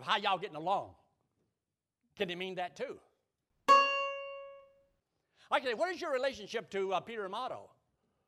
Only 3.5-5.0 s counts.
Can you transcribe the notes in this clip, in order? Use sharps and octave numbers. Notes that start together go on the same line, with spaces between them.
C#5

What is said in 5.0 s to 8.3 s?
I can say, what is your relationship to uh, Peter Amato?